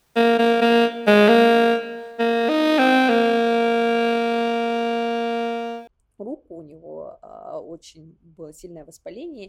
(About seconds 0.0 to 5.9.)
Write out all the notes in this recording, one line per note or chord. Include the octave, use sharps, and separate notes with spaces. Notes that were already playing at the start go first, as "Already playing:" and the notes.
A#3
A#3
A#3
G#3
A#3
A#3
D#4
C4
A#3